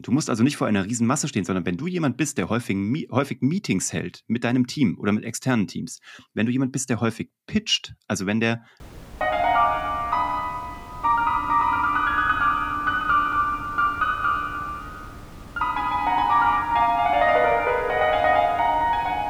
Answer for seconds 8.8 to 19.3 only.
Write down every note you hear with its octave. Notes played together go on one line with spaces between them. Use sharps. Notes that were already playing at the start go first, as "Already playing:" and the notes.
D#5 F#5
F5 G#5
F#5 A#5
D6 F6
B5 D#6
A#5 D6
F6
B5 D#6
A#5 D6
B5 D#6
D6 F6
D6 F6
D#6 F#6
F6 G#6
D#6 F#6
D#6 F#6
D6 F6
D#6 F#6
D#6
D6 F6
D6 F6
D6 F6
D#6 F#6
D6 F6
F6
B5 D#6
G#5 B5
G#5 B5
F#5 A#5
G#5 B5
A#5 D6
D6 F6
A#5 D6
A#5
F5 G#5
F5
F#5
D5 F5
D#5
F5
B4 D#5
A#4 D5
A#4
G#4 B4
D#5 F#5
D#5 F#5
F5 G#5
D#5 F#5
F5 G#5
F#5 A#5
A#5
G#5
F#5